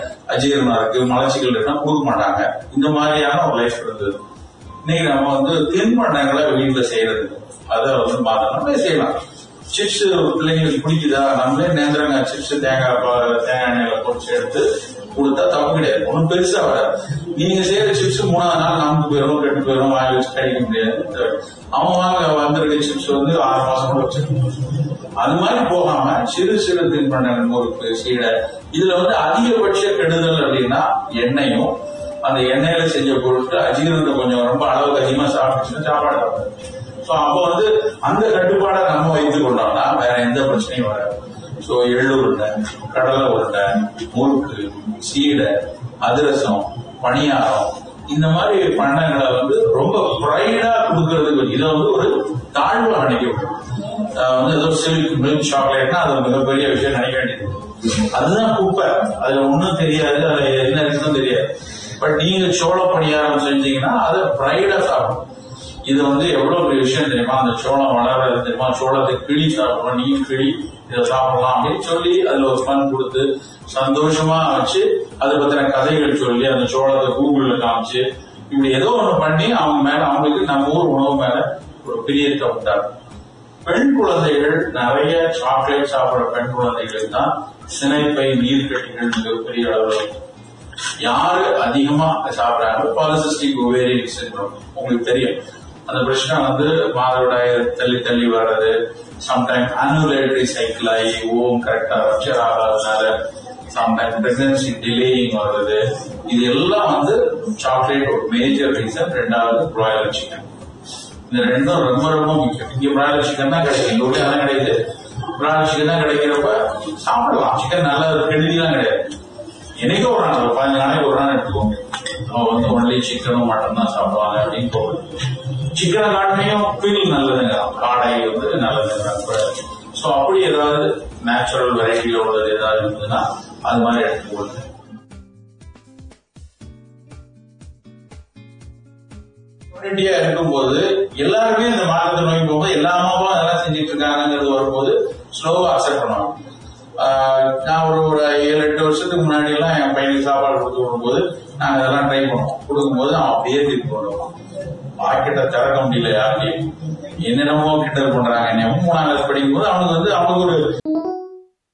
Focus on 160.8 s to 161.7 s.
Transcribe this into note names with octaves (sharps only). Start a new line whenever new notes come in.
D#4
E4
F#4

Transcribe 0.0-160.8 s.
அஜீரணம் இருக்கு மலச்சிக்கல் இருக்குன்னா கொடுக்க மாட்டாங்க. இந்த மாதிரியான ஒரு லைஃப் இருந்தது. இன்னைக்கு நம்ம வந்து தின்பண்டங்களை வெளியில் செய்யறது. அதை வந்து மாத்தணும் நம்ம செய்யலாம். சிப்ஸ் பிள்ளைங்களுக்கு பிடிக்குதா? நம்மளே நேந்திரங்க சிப்ஸ் தேங்காய் தேங்காய் எண்ணெயில பொறிச்சு எடுத்து கொடுத்தா தப்பு கிடையாது. ஒன்றும் பெருசா வராது. நீங்க செய்யற சிப்ஸ் மூணாவது நாள் நமக்கு போயிடும் கெட்டு போயிடும் வாங்கி வச்சு கிடைக்க முடியாது. அவன் வாங்க வந்திருக்க சிப்ஸ் வந்து ஆறு மாசம் கூட அது மாதிரி போகாம சிறு சிறு தின்பண்டங்கள் முறுக்கு சீடை இதுல வந்து அதிகபட்ச கெடுதல் அப்படின்னா எண்ணெயும் அந்த எண்ணெயில செஞ்ச பொருட்கள் அஜீரணத்தை கொஞ்சம் ரொம்ப அளவுக்கு அதிகமா சாப்பிட்டுச்சுன்னா சாப்பாடு சோ அப்போ வந்து அந்த கட்டுப்பாடை நம்ம வைத்துக் கொண்டோம்னா வேற எந்த பிரச்சனையும் வராது. ஸோ எள்ளு உருண்டை கடலை உருண்டை முறுக்கு சீடை அதிரசம் பணியாரம். இந்த மாதிரி பண்டங்களை வந்து ரொம்ப ப்ரைடா கொடுக்கறதுக்கு இதை வந்து ஒரு தாழ்வு நினைக்க வந்து ஏதோ சில்க் மில்க் சாக்லேட்னா அது மிகப்பெரிய விஷயம் நினைக்க வேண்டியது. அதுதான் குப்பை. அதுல ஒண்ணும் தெரியாது அதுல என்ன இருக்குன்னு தெரியாது. பட் நீங்க சோள பணியாரம் செஞ்சீங்கன்னா அதை ப்ரைடா சாப்பிடும் இது வந்து எவ்வளவு பெரிய விஷயம் தெரியுமா? அந்த சோளம் வளர்றது தெரியுமா? சோளத்தை கிளி சாப்பிடணும் நீ கிளி இதை சாப்பிடலாம் அப்படின்னு சொல்லி அதுல ஒரு ஃபன் கொடுத்து சந்தோஷமா வச்சு அதை பத்தின கதைகள் சொல்லி அந்த சோளத்தை கூகுள்ல காமிச்சு இப்படி ஏதோ ஒண்ணு பண்ணி அவங்க மேல அவங்களுக்கு நம்ம ஊர் உணவு மேல ஒரு பிரியத்தை உண்டாகும் பெண் குழந்தைகள் நிறைய சாக்லேட் சாப்பிடுற பெண் குழந்தைகளுக்கு தான் சினைப்பை நீர்க்கட்டிகள் மிகப்பெரிய அளவில் யாரு அதிகமா சாப்பிடுறாங்க? பாலிசிஸ்டிக் ஒவேரியன் உங்களுக்கு தெரியும். அந்த பிரச்சனை வந்து மாதவிடாய தள்ளி தள்ளி வர்றது. சம்டைம் ஆனுவலேட்டரி சைக்கிள் ஆகி ஓம் கரெக்டா ரப்சர் ஆகாதனால சம்டைம் பிரெக்னன்சி டிலேயிங் வருது இது எல்லாம் வந்து சாக்லேட் ஒரு மேஜர் ரீசன் ரெண்டாவது ப்ராயல் சிக்கன் இந்த ரெண்டும் ரொம்ப ரொம்ப முக்கியம். இங்க பிராய்லர் சிக்கன் தான் கிடைக்கும். எங்க ஊர்ல அதான் கிடைக்குது பிராய்லர் சிக்கன் தான் கிடைக்கிறப்ப சாப்பிடலாம். சிக்கன் நல்ல கெடுதிலாம் கிடையாது. என்னைக்கும் ஒரு நாள் பதினஞ்சு நாளைக்கு ஒரு நாள் எடுத்துக்கோங்க. அவங்க வந்து ஒன்லி சிக்கனும் மட்டன் தான் சாப்பிடுவாங்க அப்படின்னு போகுது சிக்கனை காட்டிலையும் பில் நல்லதுங்க. காடை வந்து நல்லதுங்க ஸோ அப்படி ஏதாவது நேச்சுரல் வெரைட்டியோட ஏதாவது இருந்ததுன்னா அது மாதிரி எடுத்துக்கொள்ளுங்க கம்யூனிட்டியா இருக்கும்போது எல்லாருமே இந்த மாற்றத்தை நோக்கி போகும்போது எல்லா அம்மாவும் அதெல்லாம் செஞ்சுட்டு இருக்காங்கிறது வரும்போது ஸ்லோவா அக்செப்ட் பண்ணுவாங்க ஆஹ் நான் ஒரு ஒரு ஏழு எட்டு வருஷத்துக்கு முன்னாடி எல்லாம் என் பையனுக்கு சாப்பாடு கொடுத்து விடும்போது நாங்க அதெல்லாம் ட்ரை பண்ணுவோம். கொடுக்கும்போது அவன் அப்படியே திருப்பி வருவான். பாக்கெட்டை திறக்க முடியல யாருக்கையும் என்னென்னமோ கிண்டல் பண்றாங்க. என்ன மூணாம் கிளாஸ் படிக்கும் போது அவனுக்கு வந்து அவனுக்கு ஒரு